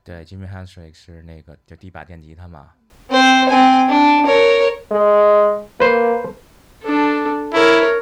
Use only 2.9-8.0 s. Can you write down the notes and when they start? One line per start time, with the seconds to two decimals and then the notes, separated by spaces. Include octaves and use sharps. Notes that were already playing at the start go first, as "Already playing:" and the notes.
3.10 C4 C5
3.49 C4 G#5
3.89 D4
4.26 A#4 C#5
4.91 G#3
5.80 A#3 B4 C5
6.83 D4 A4
7.54 E4 A#4 C#5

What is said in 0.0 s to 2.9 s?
对，Jimmy Hendrix 是那个就第一把电吉他嘛，